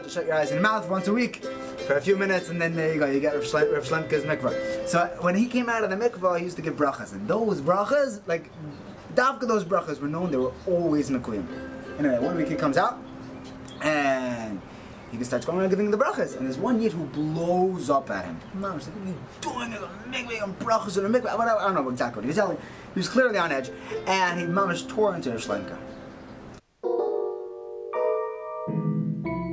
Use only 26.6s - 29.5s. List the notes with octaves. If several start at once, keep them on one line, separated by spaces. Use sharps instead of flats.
F4 F#4 A#4 B4
F#4 G#4 A#4 D5
A4 B4 D#5 A#5 D6
B2 D#3 E3 G#3 B3
C2 F3 E4 B5 C#7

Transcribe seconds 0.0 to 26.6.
Just shut your eyes and mouth once a week for a few minutes, and then there you go. You get Rav Shlem- mikvah. So when he came out of the mikvah, he used to give brachas, and those brachas, like Davka, those brachas were known. They were always mekuyim. Anyway, one week he comes out, and he starts going around giving the brachas. And there's one yid who blows up at him. Mom, like, what are you doing? I'm making brachas in a mikveh. I don't know exactly what he was telling. He was clearly on edge, and he mamish tore into her Shlomke.